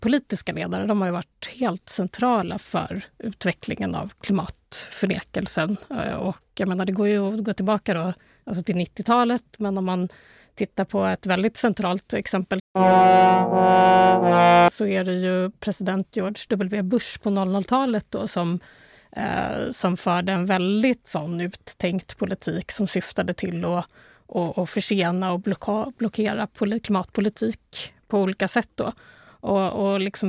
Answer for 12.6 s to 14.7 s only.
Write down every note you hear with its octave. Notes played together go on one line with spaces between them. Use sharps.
A#2 F3 F#3
F#3
F3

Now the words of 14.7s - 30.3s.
så är det ju president George W Bush på 00-talet då som, eh, som förde en väldigt sån uttänkt politik som syftade till att och, och försena och blocka, blockera klimatpolitik på olika sätt. Då. Och, och liksom